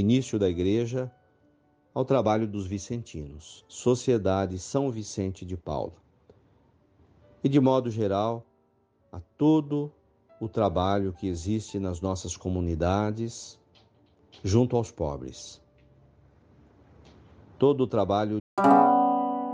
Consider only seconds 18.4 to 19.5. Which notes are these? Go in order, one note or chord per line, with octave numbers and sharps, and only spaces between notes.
G3
C#3
B3